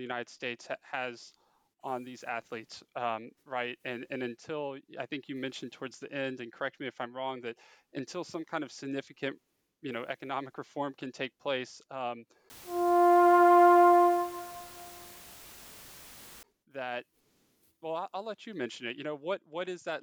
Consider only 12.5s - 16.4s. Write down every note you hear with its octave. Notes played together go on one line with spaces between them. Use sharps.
F4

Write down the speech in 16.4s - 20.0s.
that well I'll, I'll, let you mention it. You know what what is that